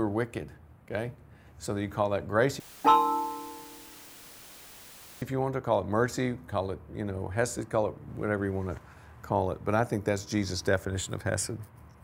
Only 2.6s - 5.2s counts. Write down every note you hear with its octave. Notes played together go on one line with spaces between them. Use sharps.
D4 E4 A#4 A5 C6 E6